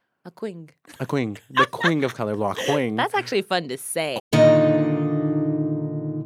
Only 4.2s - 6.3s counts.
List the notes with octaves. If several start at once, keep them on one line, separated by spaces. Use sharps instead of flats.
A#2 D3 D#3 D#4 D#5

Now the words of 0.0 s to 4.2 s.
A queen. A queen, the queen of color block. Queen. That's actually fun to say.